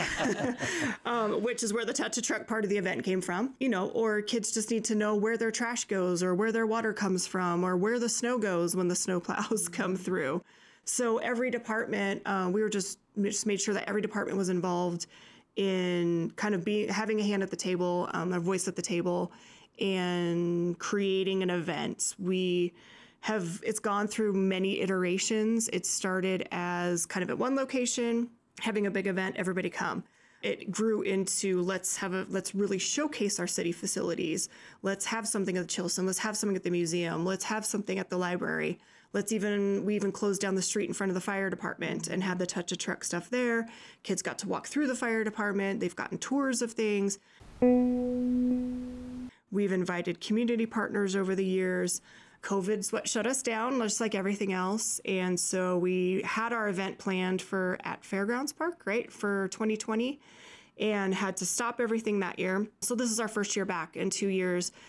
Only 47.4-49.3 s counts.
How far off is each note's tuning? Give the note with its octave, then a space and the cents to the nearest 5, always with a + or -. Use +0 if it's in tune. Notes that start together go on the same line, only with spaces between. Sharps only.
B3 +10
B3 +20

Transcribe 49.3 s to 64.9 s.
We've invited community partners over the years. COVID's what shut us down, just like everything else. And so we had our event planned for at Fairgrounds Park, right, for 2020 and had to stop everything that year. So this is our first year back in two years.